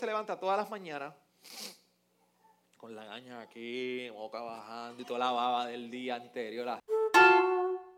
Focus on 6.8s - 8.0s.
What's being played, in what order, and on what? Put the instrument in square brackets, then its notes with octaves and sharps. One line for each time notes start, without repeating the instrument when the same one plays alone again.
[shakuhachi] A4
[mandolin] F4 A4 [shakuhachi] F#4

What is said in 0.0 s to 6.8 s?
se levanta todas las mañanas con la gaña aquí, boca bajando y toda la baba del día anterior,